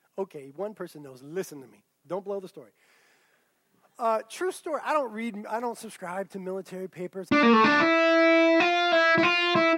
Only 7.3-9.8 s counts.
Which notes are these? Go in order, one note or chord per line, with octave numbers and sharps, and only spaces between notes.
D4
A#3
A3
D4
E4
F4
E4
E4
F4
E4